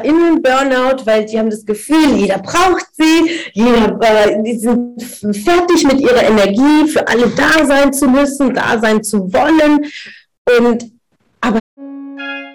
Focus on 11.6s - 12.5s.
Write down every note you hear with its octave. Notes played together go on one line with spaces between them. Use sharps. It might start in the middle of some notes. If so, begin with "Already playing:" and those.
C#4
F5 G#5